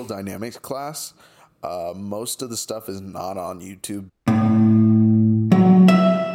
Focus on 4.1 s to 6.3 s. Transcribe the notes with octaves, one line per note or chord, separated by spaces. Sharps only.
A2
F#3
E5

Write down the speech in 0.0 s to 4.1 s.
dynamics class, uh, most of the stuff is not on YouTube